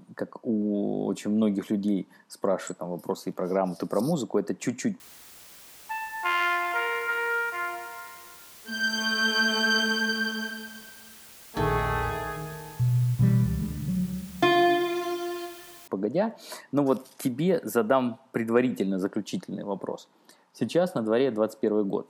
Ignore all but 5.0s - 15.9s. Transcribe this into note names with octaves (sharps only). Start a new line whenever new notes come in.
A5
F4
A#4
A#4
F4
A3 G6
A#1 E2 D#3 A3 G#4
B2
B2 E3 G3
C#2
D2 G#3
F#3
F4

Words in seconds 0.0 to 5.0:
как у очень многих людей, спрашиваю там вопросы и программу «Ты про музыку», это чуть-чуть